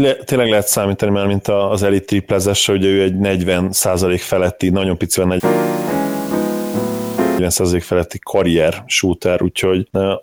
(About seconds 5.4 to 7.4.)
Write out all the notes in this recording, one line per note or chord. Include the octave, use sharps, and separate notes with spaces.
D#3 F#3 A#3 D4 F4
E3 G#3 C#4
F3 G#3 B3 D#4
A2 F#3 B3
F#3 A3 C4 F4 G#4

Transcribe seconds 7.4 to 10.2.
40% feletti karrier shooter, úgyhogy